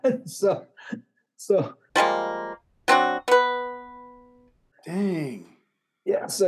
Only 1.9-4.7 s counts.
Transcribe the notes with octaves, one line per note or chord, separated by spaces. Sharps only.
F3 G3 G#3 A#3
F#3 C4 D4 F#4
B3 B4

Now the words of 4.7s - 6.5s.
Dang. yeah, so